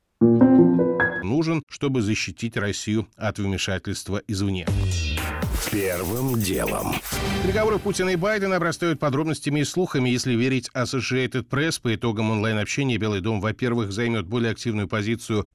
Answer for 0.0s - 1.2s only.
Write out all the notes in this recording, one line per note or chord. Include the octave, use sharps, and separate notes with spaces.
A#2
C4
F3
B4
G#6